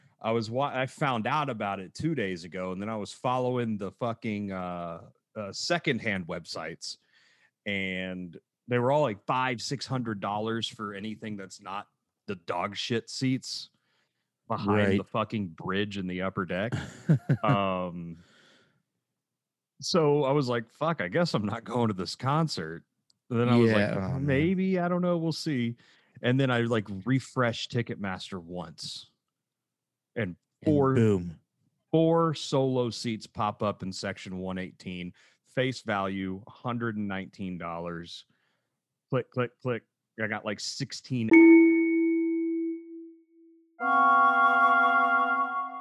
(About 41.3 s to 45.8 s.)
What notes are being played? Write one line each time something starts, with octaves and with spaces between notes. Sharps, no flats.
E4 C#7
B3 C4 F5 C#6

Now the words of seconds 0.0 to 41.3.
I was wa- I found out about it two days ago, and then I was following the fucking uh, uh secondhand websites, and they were all like five six hundred dollars for anything that's not the dog shit seats behind Right. the fucking bridge in the upper deck. Um so i was like fuck i guess i'm not going to this concert. And then i was like Yeah, oh, man. maybe i don't know we'll see. And then i like refreshed ticketmaster once. And And four boom. four solo seats pop up in section 118 face value $119 click click click. I got like 16